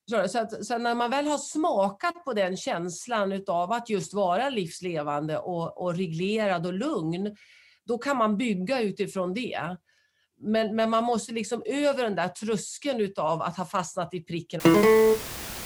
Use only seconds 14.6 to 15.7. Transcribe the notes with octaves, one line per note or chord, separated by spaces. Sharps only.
E3
G#3
A3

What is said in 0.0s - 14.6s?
Så, att, så när man väl har smakat på den känslan utav att just vara livslevande och, och reglerad och lugn, då kan man bygga utifrån det. Men, men man måste liksom över den där tröskeln utav att ha fastnat i pricken